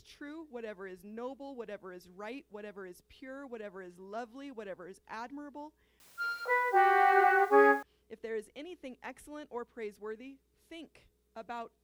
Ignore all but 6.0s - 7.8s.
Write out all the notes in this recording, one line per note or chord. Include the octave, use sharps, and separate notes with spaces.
F6
B4
F#4 G4
C#4 G#4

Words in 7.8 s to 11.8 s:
if there is anything excellent or praiseworthy, think about